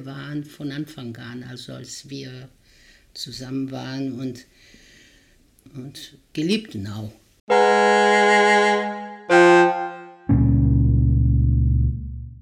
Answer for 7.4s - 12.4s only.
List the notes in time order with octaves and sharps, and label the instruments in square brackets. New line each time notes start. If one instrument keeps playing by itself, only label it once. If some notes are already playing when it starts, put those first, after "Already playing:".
[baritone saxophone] G#3 [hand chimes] B4 F#5 A#5
[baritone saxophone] F3 [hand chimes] C5 G5
[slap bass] C#2 A#2 G3 C#4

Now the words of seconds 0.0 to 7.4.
waren von Anfang an, also als wir zusammen waren und, und geliebten auch.